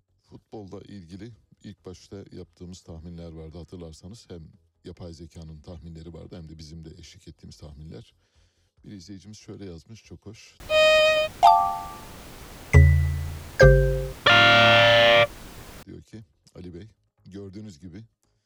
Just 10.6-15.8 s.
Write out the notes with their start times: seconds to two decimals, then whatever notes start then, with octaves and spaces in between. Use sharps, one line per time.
10.71 D#5
11.43 F5 G5 A5 D6
12.73 E2 C#3 B6
13.60 G#1 C#3 G4 C5 G6
14.27 D5 F5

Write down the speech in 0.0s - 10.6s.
futbolda ilgili ilk başta yaptığımız tahminler vardı hatırlarsanız. Hem yapay zekanın tahminleri vardı hem de bizim de eşlik ettiğimiz tahminler. Bir izleyicimiz şöyle yazmış çok hoş.